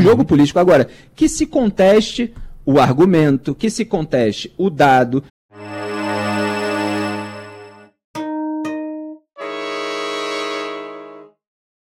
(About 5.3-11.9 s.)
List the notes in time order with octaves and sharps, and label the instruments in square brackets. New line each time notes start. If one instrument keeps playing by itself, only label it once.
[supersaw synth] G#2 G#3 D4 E7
[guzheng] D#4
D#5
[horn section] D#3 G#3 E4 C#5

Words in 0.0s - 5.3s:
jogo uhum. político. Agora, que se conteste o argumento, que se conteste o dado,